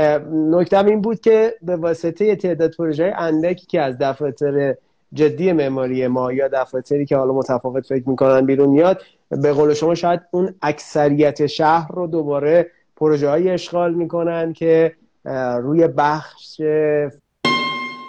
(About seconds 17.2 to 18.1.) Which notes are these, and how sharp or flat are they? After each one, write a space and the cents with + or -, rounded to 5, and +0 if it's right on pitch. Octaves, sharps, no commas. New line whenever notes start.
C6 +25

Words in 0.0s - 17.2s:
نکتم این بود که به واسطه تعداد پروژه اندکی که از دفاتر جدی معماری ما یا دفاتری که حالا متفاوت فکر می‌کنن بیرون میاد به قول شما شاید اون اکثریت شهر رو دوباره پروژه های اشغال می‌کنن که روی بخش